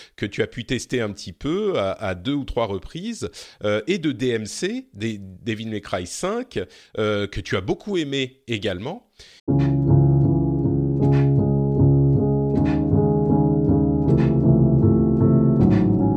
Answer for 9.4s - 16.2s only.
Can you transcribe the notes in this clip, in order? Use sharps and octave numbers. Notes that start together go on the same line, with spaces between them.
C#2 C#3 E3
C#2 C#3 E3
C#2 C#3 E3
C#2 C#3 E3
C#2 C#3 G#3
C#2 C#3 G#3
C#2 C#3 G#3
C#2 C#3 G#3
D#2 C#3 G#3
D#2 C#3 G#3
D#2 C#3 G#3
D#2 C#3 G#3
C#2 C3 E3 A3
C#2 C3 E3 A3
C#2 C3 E3 A3
C#2 C3 E3 A3
A1 G#2 F#3 C#4
F#3 C#4